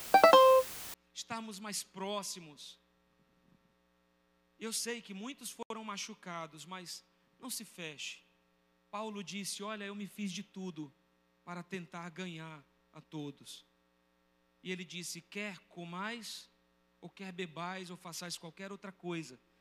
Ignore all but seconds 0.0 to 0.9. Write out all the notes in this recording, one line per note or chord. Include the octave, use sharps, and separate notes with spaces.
G5
E5
C5